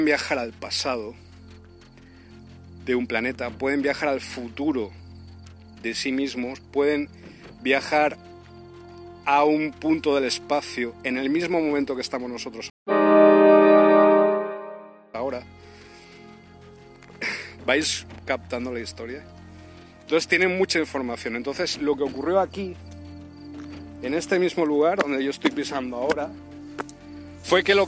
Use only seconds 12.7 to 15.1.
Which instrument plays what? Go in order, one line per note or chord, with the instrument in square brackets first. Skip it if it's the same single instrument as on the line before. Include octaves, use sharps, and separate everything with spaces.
[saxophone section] F3 G#3 D#4 G4 D5 D#5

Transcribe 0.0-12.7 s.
viajar al pasado de un planeta, pueden viajar al futuro de sí mismos, pueden viajar a un punto del espacio en el mismo momento que estamos nosotros